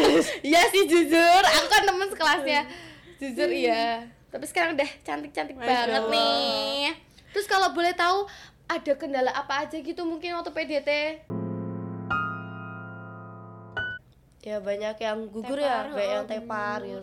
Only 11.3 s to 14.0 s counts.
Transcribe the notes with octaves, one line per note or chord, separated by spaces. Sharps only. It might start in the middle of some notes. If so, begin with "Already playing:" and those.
Already playing: A2 F3 G#3 C4
D#6 F6
F#6